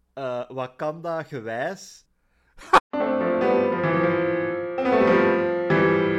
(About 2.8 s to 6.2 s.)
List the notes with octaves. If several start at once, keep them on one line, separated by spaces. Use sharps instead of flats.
D4
A3 C4
F3 A3
G3 B3
F3
E3
F3
F3
C4
B3
A3
G3
F3
E3 G3